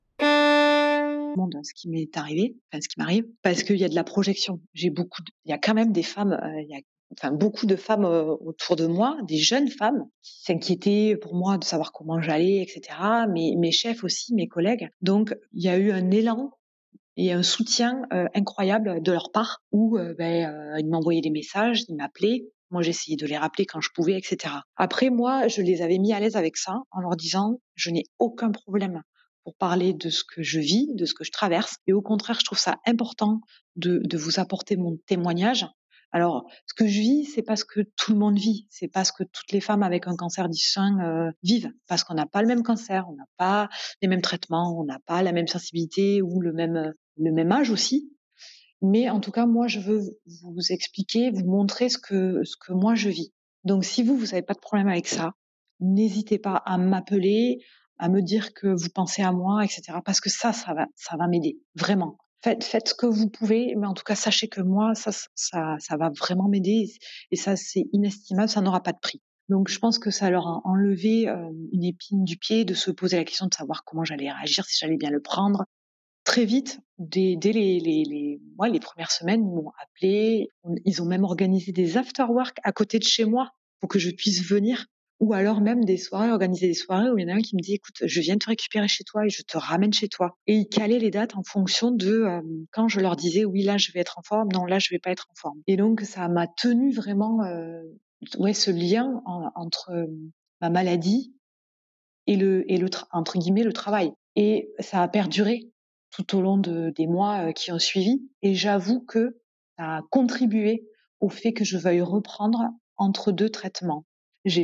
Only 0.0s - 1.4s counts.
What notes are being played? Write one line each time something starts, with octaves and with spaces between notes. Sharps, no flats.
D4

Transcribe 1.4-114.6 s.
monde, ce qui m'est arrivé, enfin ce qui m'arrive, parce qu'il y a de la projection. J'ai beaucoup, il y a quand même des femmes, euh, il y a enfin beaucoup de femmes euh, autour de moi, des jeunes femmes qui s'inquiétaient pour moi de savoir comment j'allais, etc. Mais mes chefs aussi, mes collègues. Donc il y a eu un élan et un soutien euh, incroyable de leur part où ben, ils m'envoyaient des messages, ils m'appelaient moi, j'essayais de les rappeler quand je pouvais, etc. Après, moi, je les avais mis à l'aise avec ça en leur disant, je n'ai aucun problème pour parler de ce que je vis, de ce que je traverse. Et au contraire, je trouve ça important de, de vous apporter mon témoignage. Alors, ce que je vis, c'est pas ce que tout le monde vit, c'est pas ce que toutes les femmes avec un cancer du sein euh, vivent, parce qu'on n'a pas le même cancer, on n'a pas les mêmes traitements, on n'a pas la même sensibilité ou le même le même âge aussi. Mais en tout cas, moi, je veux vous expliquer, vous montrer ce que, ce que moi je vis. Donc, si vous, vous n'avez pas de problème avec ça, n'hésitez pas à m'appeler, à me dire que vous pensez à moi, etc. Parce que ça, ça va, ça va m'aider. Vraiment. Faites, faites ce que vous pouvez, mais en tout cas, sachez que moi, ça, ça, ça va vraiment m'aider. Et ça, c'est inestimable, ça n'aura pas de prix. Donc, je pense que ça leur a enlevé euh, une épine du pied de se poser la question de savoir comment j'allais réagir, si j'allais bien le prendre, très vite, dès, dès les, les, les, moi, les premières semaines, ils m'ont appelé. Ils ont même organisé des after-work à côté de chez moi pour que je puisse venir. Ou alors même des soirées, organiser des soirées où il y en a un qui me dit, écoute, je viens te récupérer chez toi et je te ramène chez toi. Et ils calaient les dates en fonction de euh, quand je leur disais, oui, là, je vais être en forme, non, là, je vais pas être en forme. Et donc, ça m'a tenu vraiment, euh, ouais, ce lien entre euh, ma maladie et le, et le, entre guillemets, le travail. Et ça a perduré tout au long de, des mois euh, qui ont suivi. Et j'avoue que ça a contribué au fait que je veuille reprendre entre deux traitements. J'ai